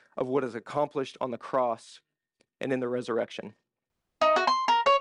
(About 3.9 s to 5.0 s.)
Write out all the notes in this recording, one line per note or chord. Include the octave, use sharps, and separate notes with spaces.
D#4
F#4
C6
A#4
C#5